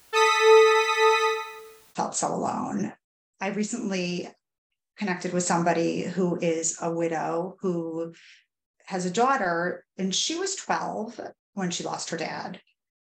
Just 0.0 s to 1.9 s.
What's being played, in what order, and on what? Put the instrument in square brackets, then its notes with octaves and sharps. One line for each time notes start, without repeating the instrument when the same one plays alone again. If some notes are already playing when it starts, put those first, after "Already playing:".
[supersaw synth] A4 D#6 B6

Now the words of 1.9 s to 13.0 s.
felt so alone. I recently connected with somebody who is a widow who has a daughter, and she was 12 when she lost her dad